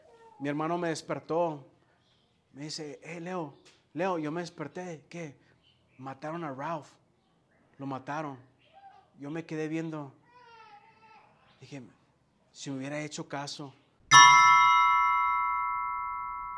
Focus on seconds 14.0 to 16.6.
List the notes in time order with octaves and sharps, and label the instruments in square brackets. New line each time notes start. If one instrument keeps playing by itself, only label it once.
[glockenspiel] B5 C#6 E6 A6 C7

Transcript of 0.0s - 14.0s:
mi hermano me despertó. Me dice, hey Leo, Leo, yo me desperté. ¿Qué? Mataron a Ralph. Lo mataron. Yo me quedé viendo. Dije, si me hubiera hecho caso,